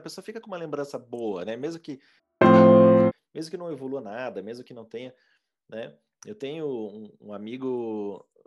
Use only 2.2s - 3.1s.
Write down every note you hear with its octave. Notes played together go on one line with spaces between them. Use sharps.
A2 F3 C4 C5